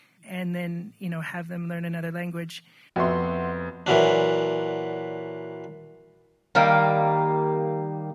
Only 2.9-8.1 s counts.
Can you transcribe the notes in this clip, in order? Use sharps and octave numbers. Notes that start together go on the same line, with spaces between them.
F2 B3 F#4 E5 C6
A#2 E3 F#3 D4
D#3 G3 A#3